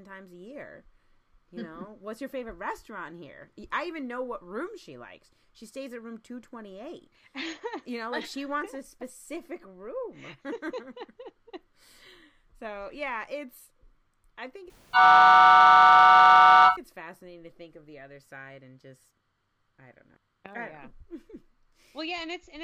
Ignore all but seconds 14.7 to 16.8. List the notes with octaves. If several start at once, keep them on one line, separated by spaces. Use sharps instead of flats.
F#5 A#5 B5 D6 E6 F#6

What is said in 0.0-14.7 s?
times a year. You know, what's your favorite restaurant here? I even know what room she likes. She stays at room 228. you know, like she wants a specific room. so, yeah, it's I think